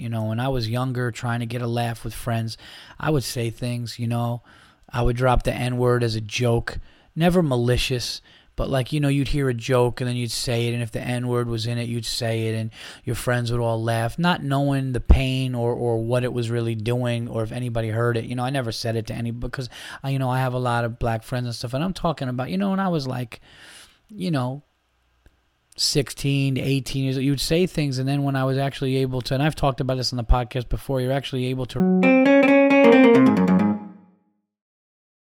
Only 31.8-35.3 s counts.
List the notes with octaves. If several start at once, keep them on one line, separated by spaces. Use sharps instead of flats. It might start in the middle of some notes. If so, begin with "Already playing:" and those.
Already playing: F#3
C4
C#4
C4
C#4
C#4
A#3
C4
A#3
C3
G#2
F#2
F#2
G#2